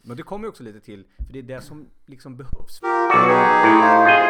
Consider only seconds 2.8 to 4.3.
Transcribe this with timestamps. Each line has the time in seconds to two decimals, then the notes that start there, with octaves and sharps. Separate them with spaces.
2.83 F4 G4 A#4
3.10 B1 F#4 A4 D5 D6
3.28 D#4 G4 G#4 B4
3.63 A2 E4
3.81 C5 F5
4.06 C3 F4 G#4 D#5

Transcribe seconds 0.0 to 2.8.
Men det kommer också lite till, för det är det som liksom behövs.